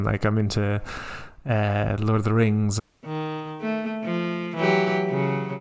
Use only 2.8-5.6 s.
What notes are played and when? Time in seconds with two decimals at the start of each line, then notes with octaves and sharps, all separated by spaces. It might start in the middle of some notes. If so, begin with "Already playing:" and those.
3.05 D#3
3.61 A3
4.04 F3
4.56 E3 F#3 G4
5.09 C#3 F#3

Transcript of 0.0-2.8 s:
Like I'm into uh, Lord of the Rings.